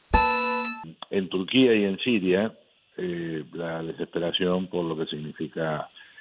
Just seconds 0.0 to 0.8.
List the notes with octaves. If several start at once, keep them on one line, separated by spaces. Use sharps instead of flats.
A#3 B4 A5 E6